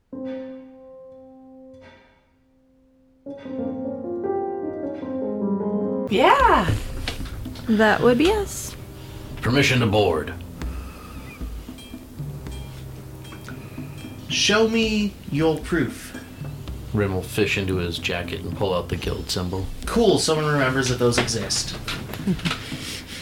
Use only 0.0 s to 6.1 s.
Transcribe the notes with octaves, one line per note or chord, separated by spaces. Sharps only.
C4
C#4
C4
A#3
C4
C#4
F4
G4
D#4
C#4
C4
G#3
G3
G#3
A#3
C4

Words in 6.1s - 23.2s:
Yeah. that would be us. Permission to board. Show me your proof. Rim will fish into his jacket and pull out the guild symbol. Cool, someone remembers that those exist.